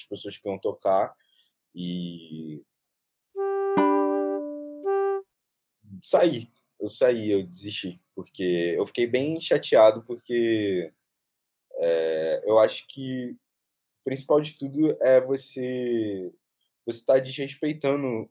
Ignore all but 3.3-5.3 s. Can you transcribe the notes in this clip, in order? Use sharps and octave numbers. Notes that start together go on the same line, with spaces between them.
G4
D4 B5
G4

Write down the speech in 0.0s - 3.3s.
pessoas que iam tocar e